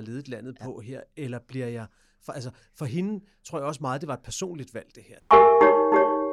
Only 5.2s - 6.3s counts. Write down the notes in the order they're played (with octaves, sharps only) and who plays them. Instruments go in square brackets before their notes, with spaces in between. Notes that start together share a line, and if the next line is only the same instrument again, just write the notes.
[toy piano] G4 A#4 E5 G#5 C#6
D#4 G4 C#5
D#4 G4 C#5